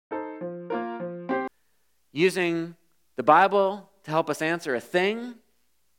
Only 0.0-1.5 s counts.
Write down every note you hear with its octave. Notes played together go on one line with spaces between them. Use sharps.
D#4 A4 C5
F3
A#3 F4 A#4
F3
C4 G4 C5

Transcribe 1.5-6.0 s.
using the Bible to help us answer a thing,